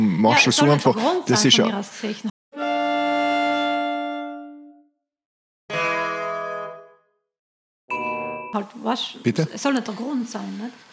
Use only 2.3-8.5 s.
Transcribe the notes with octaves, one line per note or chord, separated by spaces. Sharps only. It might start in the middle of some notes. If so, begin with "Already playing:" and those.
D4 F5
E3 G#3
D#2 B2 B5 D7 E7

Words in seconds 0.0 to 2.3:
Machst ja, du es so soll nicht einfach. der Grund Das sein, ist von ja.